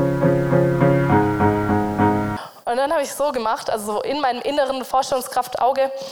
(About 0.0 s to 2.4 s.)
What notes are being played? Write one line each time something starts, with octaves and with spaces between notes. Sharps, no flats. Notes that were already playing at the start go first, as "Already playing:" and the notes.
Already playing: C#3 F3 C#4
C#3 F3 C#4
C#3 F3 C#4
C#3 F3 C#4
G#2 G#3 D#4
G#2 G#3 D#4
G#2 G#3 D#4
G#2 G#3 D#4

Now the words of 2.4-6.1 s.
Und dann habe ich so gemacht, also so in meinem inneren Vorstellungskraftauge.